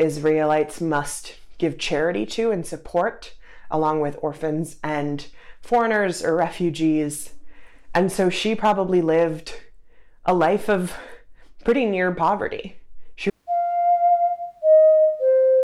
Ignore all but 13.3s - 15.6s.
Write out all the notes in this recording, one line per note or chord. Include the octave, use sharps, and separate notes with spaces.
F5
D#5
C5